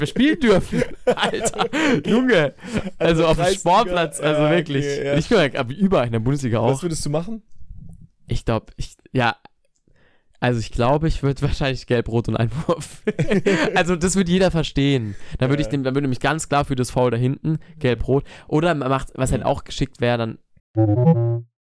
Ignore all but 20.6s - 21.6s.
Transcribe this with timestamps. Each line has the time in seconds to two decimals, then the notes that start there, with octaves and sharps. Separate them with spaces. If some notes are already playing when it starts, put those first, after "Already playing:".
20.77 A2
20.86 G#2
20.95 B2
21.05 E3
21.14 A#2